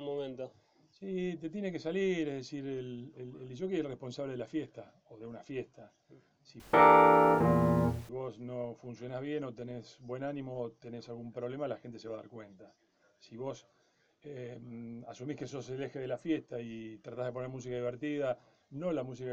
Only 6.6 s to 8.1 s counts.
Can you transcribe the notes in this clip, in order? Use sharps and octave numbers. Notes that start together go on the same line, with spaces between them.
E3 A#3 D4 G4 A4 A#4
E2 A#2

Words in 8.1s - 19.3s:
vos no funcionás bien o tenés buen ánimo o tenés algún problema, la gente se va a dar cuenta. Si vos eh, asumís que sos el eje de la fiesta y tratás de poner música divertida, no la música